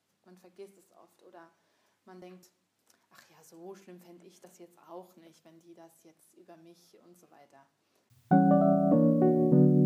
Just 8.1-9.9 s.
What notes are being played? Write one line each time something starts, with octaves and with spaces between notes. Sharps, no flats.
E3 G3 C#4 F#5
D5
E5
E3 A#3 D4 C#5
F#4
D3 F#3 B3 D4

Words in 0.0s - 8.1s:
man vergisst es oft oder man denkt, ach ja, so schlimm fände ich das jetzt auch nicht, wenn die das jetzt über mich und so weiter.